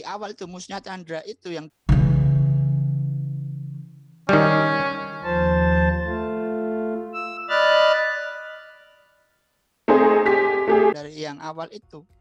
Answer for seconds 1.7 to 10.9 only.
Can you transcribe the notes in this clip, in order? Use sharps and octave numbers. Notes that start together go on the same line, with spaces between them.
C#3 E3
D#3 G3 C#4
D#2 F3 C5 A5
A3 F4
E6
D5 D#5 B5 F6 F#6 A6
A3 C4 D#4 G#4 C5
G4 G#5 B6
A3 G4 G#4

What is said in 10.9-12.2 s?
dari yang awal itu.